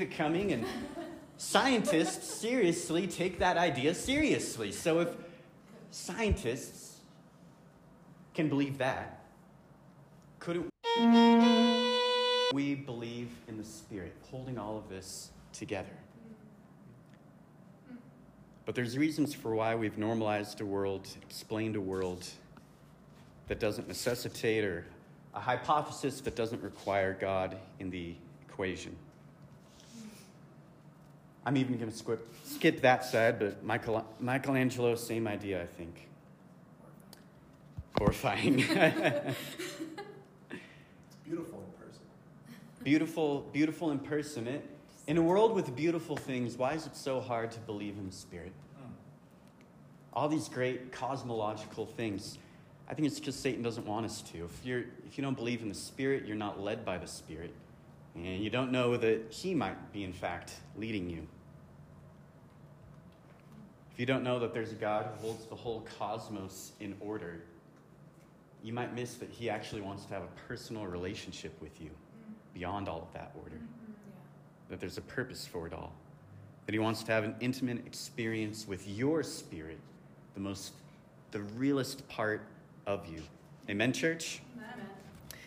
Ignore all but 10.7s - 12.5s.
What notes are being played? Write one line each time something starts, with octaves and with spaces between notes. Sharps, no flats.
A#4
A#3
A#4
B4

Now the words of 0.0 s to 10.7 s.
it coming. And scientists seriously take that idea seriously. So if scientists can believe that, couldn't